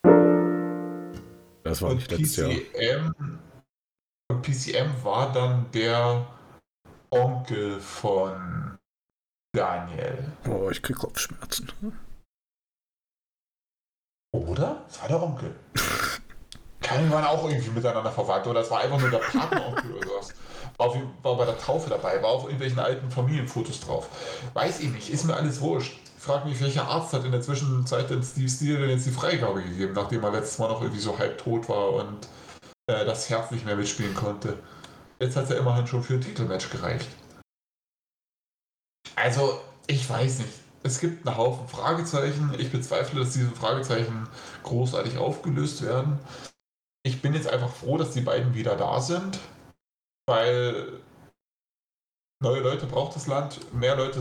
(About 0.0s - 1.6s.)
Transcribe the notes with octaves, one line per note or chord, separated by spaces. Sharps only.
F3 D4 A4 A#4